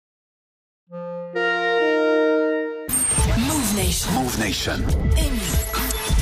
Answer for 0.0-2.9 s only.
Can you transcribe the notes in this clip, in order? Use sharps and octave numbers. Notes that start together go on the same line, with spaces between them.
F3
F4 A#4
D#4